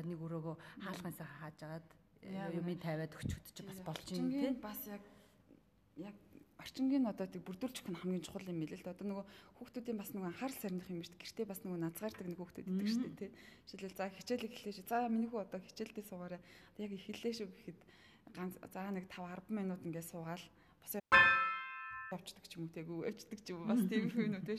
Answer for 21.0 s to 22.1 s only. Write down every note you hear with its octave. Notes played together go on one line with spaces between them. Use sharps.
C6 E6 G6 A6 D#7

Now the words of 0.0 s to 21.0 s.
нэг өрөөгөө хаалган сайхан хаажгаад юмыг тавиад өчгдөж бас болж юм тийм бас яг яг орчингийн одоо тийг бүрдүүлж өгөх нь хамгийн чухал юм билээ л дээ. Одоо нөгөө хүүхдүүдийн бас нөгөө анхаарал сарних юм биш гэртээ бас нөгөө назгаардаг нэг хүүхдүүд идэг шүү дээ тий. Жишээлбэл за хичээл эхлэе шүү. За миний хүү одоо хичээлдээ суугаарай. Яг эхэллээ шүү гэхэд ганц за нэг 5 10 минут ингээд суугаал босоо